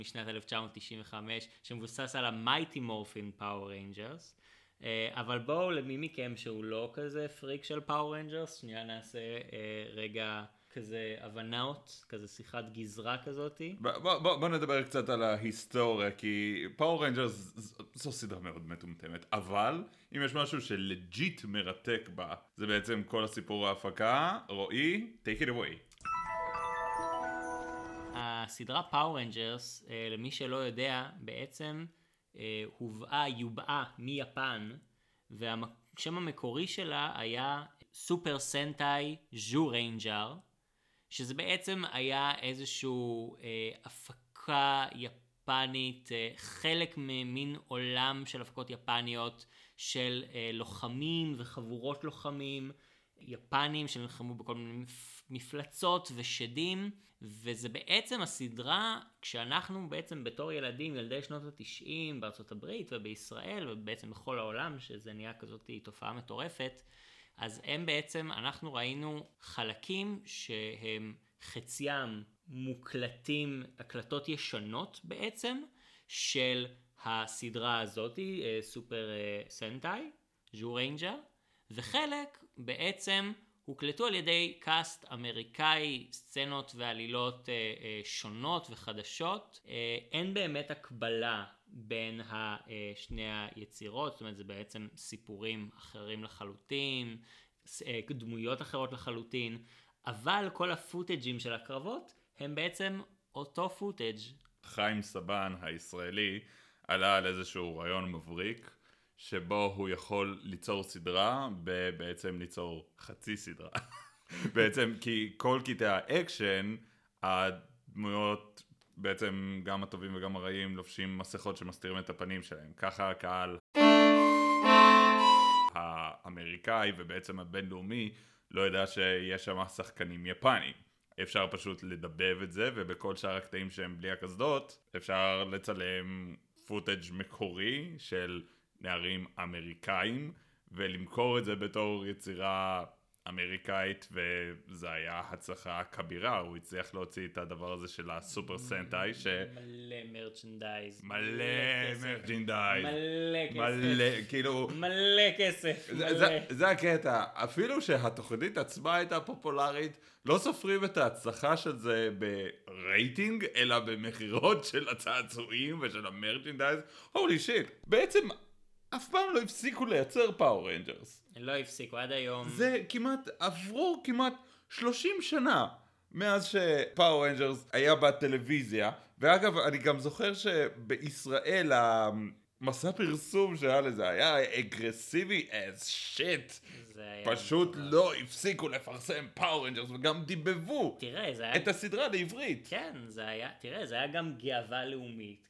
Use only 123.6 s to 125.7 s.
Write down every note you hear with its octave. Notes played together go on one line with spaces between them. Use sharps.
A3 D4
C6
A3 C4
B5